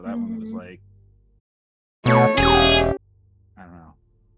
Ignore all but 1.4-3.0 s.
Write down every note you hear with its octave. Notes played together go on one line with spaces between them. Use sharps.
B2 A3 C#5
E1 C#4 G4 G#4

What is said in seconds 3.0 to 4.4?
i don't know